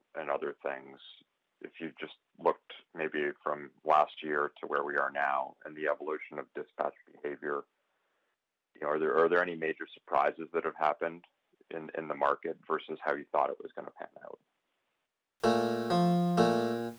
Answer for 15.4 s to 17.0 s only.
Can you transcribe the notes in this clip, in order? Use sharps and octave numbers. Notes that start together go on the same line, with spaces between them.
A#2 A3
F3
A#2 A3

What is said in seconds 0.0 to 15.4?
and other things, if you just looked maybe from last year to where we are now and the evolution of dispatch behavior, you know, are there are there any major surprises that have happened in, in the market versus how you thought it was going to pan out?